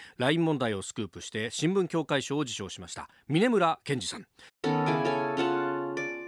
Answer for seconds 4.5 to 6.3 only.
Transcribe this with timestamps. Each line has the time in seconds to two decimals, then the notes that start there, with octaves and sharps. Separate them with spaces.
4.64 D#3 B3 C#4 A4
4.86 C#3 E4 G#5 D6
5.05 C#4 A4 C#5 G#5
5.37 C#4 F4 F#5 A5
5.97 D5